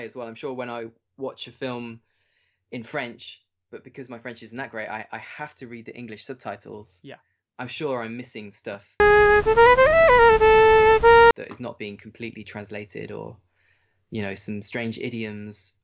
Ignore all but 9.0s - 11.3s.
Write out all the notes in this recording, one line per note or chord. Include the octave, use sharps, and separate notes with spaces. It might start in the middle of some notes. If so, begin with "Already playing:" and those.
Already playing: G#4
A4
A#4
B4
C5
D#5
E5
B4
A#4
A4
A4
A#4